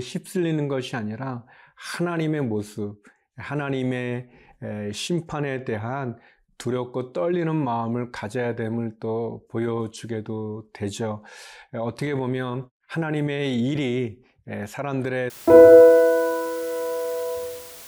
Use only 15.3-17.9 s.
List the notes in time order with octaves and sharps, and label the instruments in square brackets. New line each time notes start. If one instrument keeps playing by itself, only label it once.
[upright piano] E4 B4